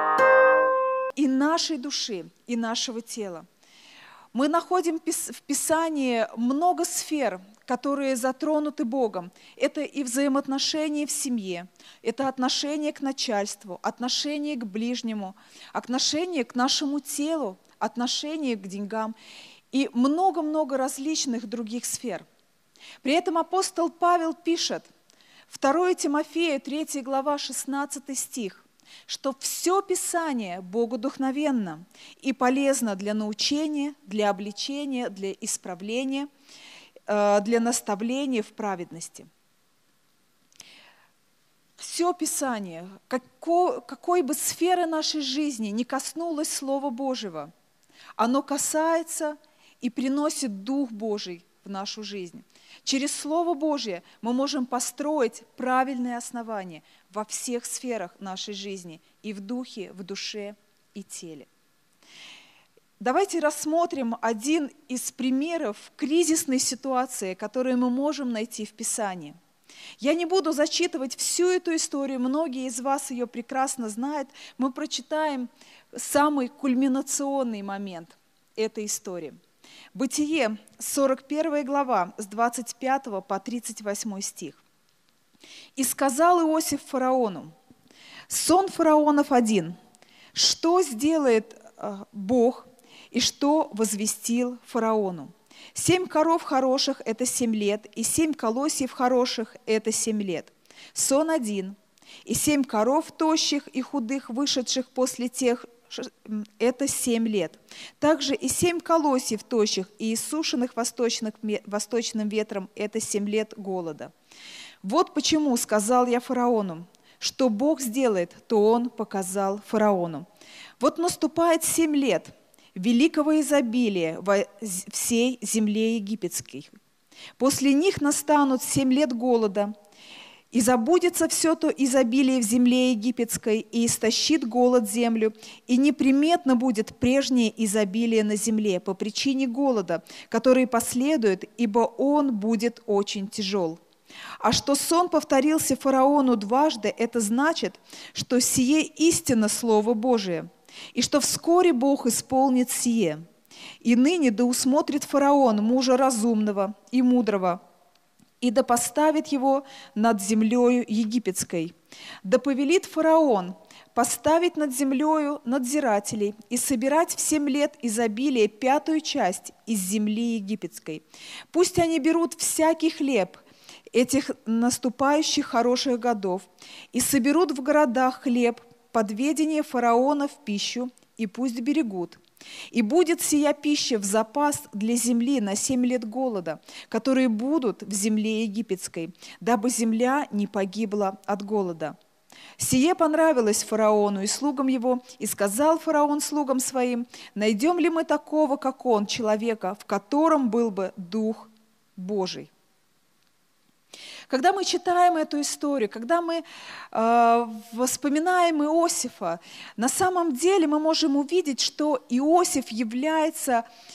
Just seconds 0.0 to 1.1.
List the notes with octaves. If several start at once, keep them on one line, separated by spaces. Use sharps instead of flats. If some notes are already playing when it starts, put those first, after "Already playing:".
Already playing: G#2 D#3 G#3
C5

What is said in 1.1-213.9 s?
и нашей души, и нашего тела. Мы находим в Писании много сфер, которые затронуты Богом. Это и взаимоотношения в семье, это отношение к начальству, отношение к ближнему, отношение к нашему телу, отношение к деньгам и много-много различных других сфер. При этом апостол Павел пишет– 2 Тимофея, 3 глава, 16 стих, что все Писание Богу духновенно и полезно для научения, для обличения, для исправления, э, для наставления в праведности. Все Писание, какой, какой бы сферы нашей жизни не коснулось Слова Божьего, оно касается и приносит Дух Божий в нашу жизнь. Через Слово Божье мы можем построить правильные основания во всех сферах нашей жизни, и в духе, в душе и теле. Давайте рассмотрим один из примеров кризисной ситуации, которую мы можем найти в Писании. Я не буду зачитывать всю эту историю, многие из вас ее прекрасно знают. Мы прочитаем самый кульминационный момент этой истории– Бытие, 41 глава, с 25 по 38 стих. «И сказал Иосиф фараону, сон фараонов один, что сделает э, Бог, и что возвестил фараону. Семь коров хороших– это семь лет, и семь колосьев хороших– это семь лет. Сон один. И семь коров тощих и худых, вышедших после тех, это семь лет. Также и семь колосьев тощих и иссушенных восточных, восточным ветром– это семь лет голода. Вот почему сказал я фараону, что Бог сделает, то он показал фараону. Вот наступает семь лет великого изобилия во всей земле египетской. После них настанут семь лет голода, и забудется все то изобилие в земле египетской, и истощит голод землю, и неприметно будет прежнее изобилие на земле по причине голода, который последует, ибо он будет очень тяжел. А что сон повторился фараону дважды, это значит, что сие истина Слово Божие, и что вскоре Бог исполнит сие. И ныне да усмотрит фараон мужа разумного и мудрого, и да поставит его над землею египетской. Да повелит фараон поставить над землею надзирателей и собирать в семь лет изобилие пятую часть из земли египетской. Пусть они берут всякий хлеб этих наступающих хороших годов и соберут в городах хлеб под ведение фараона в пищу, и пусть берегут– и будет сия пища в запас для земли на семь лет голода, которые будут в земле египетской, дабы земля не погибла от голода. Сие понравилось фараону и слугам его, и сказал фараон слугам своим, найдем ли мы такого, как он, человека, в котором был бы Дух Божий. Когда мы читаем эту историю, когда мы э, вспоминаем Иосифа, на самом деле мы можем увидеть, что Иосиф является